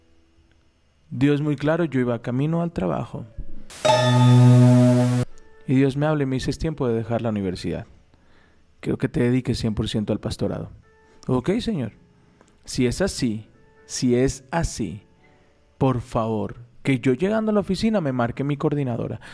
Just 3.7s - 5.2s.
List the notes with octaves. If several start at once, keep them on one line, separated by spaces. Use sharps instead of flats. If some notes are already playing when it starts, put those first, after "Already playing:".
B2 D#5 A5